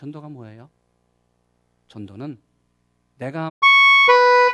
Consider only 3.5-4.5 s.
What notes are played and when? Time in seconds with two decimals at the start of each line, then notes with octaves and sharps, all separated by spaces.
3.63 C#6
4.08 B4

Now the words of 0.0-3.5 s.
전도가 뭐예요? 전도는 내가